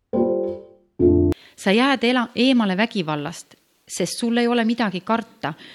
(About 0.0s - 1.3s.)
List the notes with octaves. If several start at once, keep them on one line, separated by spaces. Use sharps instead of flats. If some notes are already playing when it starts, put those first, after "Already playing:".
G3 F4 A4 C5
F2 D3 F3 A3